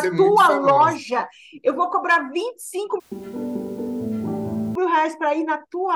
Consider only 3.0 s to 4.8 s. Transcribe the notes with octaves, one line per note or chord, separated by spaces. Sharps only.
G3
B3 D4 A4
G3
B3 D4 A4
A2
E3 G3 D4 G4
A2